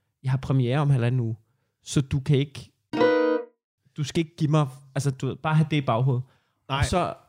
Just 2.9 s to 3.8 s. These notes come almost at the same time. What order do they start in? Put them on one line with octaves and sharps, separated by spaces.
D#4 A#3 B4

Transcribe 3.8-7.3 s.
du skal ikke give mig, altså du ved, bare have det i baghovedet. Nej. Og så,